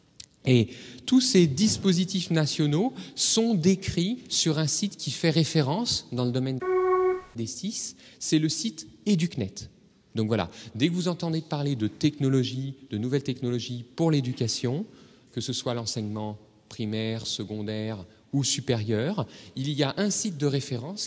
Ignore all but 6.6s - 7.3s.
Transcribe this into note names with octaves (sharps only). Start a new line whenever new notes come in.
F#4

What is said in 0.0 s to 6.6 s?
Et tous ces dispositifs nationaux sont décrits sur un site qui fait référence dans le domaine